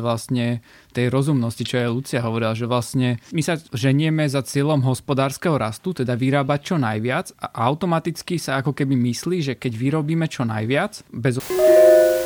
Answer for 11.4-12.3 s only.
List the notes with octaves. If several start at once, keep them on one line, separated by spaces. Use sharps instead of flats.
F#4
D#5
F4
C5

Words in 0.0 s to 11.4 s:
vlastne tej rozumnosti, čo aj Lucia hovorila, že vlastne my sa ženieme za cieľom hospodárskeho rastu, teda vyrábať čo najviac a automaticky sa ako keby myslí, že keď vyrobíme čo najviac, bez